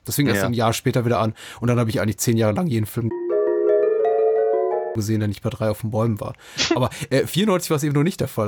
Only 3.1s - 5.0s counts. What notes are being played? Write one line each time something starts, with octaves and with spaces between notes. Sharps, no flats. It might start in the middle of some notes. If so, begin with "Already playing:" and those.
F4
G#4 B4 D#5
F4
G#4 B4 D#5
A4
C#5 F5
A4
C#5 F5
F#4
A#4 D#5 G#5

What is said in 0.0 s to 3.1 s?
Das fing erst Ja. ein Jahr später wieder an und dann habe ich eigentlich zehn Jahre lang jeden Film